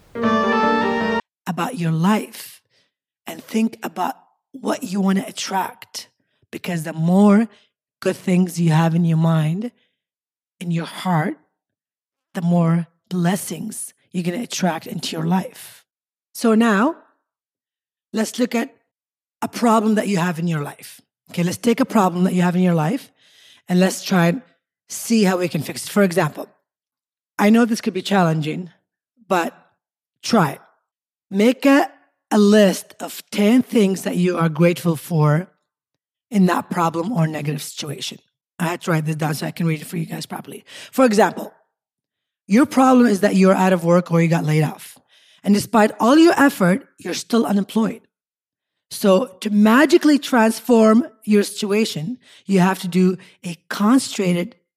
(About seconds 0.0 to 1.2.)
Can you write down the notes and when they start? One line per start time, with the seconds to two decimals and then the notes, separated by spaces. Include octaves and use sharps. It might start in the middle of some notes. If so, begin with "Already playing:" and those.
0.15 A#3
0.23 A3 D5
0.43 G3 A#3
0.52 A4
0.62 A#3 D4
0.81 G3 A#3 A#4
1.00 A3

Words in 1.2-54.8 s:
about your life and think about what you want to attract because the more good things you have in your mind, in your heart, the more blessings you're going to attract into your life. So now, let's look at a problem that you have in your life. Okay, let's take a problem that you have in your life and let's try and see how we can fix it. For example, I know this could be challenging, but try it. Make a, a list of 10 things that you are grateful for in that problem or negative situation. I had to write this down so I can read it for you guys properly. For example, your problem is that you're out of work or you got laid off. And despite all your effort, you're still unemployed. So to magically transform your situation, you have to do a concentrated